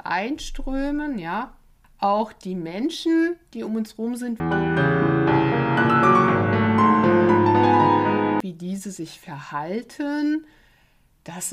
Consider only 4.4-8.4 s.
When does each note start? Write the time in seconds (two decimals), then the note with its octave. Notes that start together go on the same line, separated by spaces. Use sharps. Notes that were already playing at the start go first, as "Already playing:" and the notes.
Already playing: E2
4.51 G3 F#6
4.77 C#3 G6
5.02 E3
5.27 C2
5.52 A#3
5.77 A#2 F#6
5.90 E6
6.03 F#3 D6
6.15 C#6
6.28 G#1
6.53 A3
6.78 G#2 C6
7.04 F3
7.29 G#2 B5
7.46 A5
7.55 B3
7.63 G#5
7.73 B5
7.80 D#3 A#5
8.05 G#3